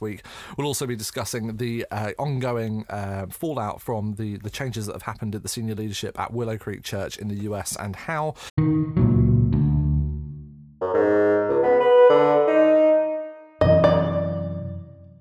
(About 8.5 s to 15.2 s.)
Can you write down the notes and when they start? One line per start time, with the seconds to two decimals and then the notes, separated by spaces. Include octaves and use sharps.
8.58 D#3
8.97 C#2 A#2 F#3
9.53 D2
10.81 F#2
10.94 G#2
11.49 C#2
11.63 B3
11.80 B4
12.09 D3
12.47 D#4
13.61 F#2 C3 E3 D#5
13.84 D5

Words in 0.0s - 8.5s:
week. We'll also be discussing the uh, ongoing uh, fallout from the, the changes that have happened at the senior leadership at Willow Creek Church in the US and how